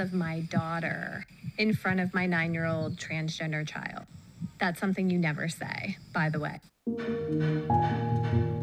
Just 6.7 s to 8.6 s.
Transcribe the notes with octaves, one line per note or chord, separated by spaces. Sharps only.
A#3
A#3
D#3
D#3
A#2 G#5
A#3
A#2
A#2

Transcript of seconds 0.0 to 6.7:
of my daughter in front of my nine year old transgender child. That's something you never say, by the way.